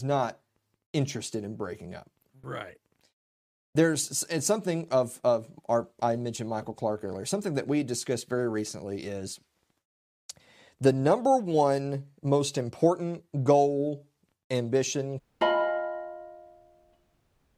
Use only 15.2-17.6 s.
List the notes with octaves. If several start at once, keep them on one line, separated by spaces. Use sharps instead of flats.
F4 D#5 G#5 B5